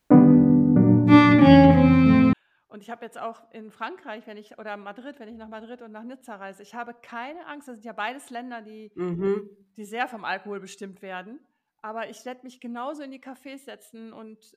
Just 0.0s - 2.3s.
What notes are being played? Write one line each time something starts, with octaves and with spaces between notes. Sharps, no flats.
D#3 G3 B3 D4
A#2 F#3 A#3 D4
D4
F2 C#3 E3 C#4
C4
A2 F3 A3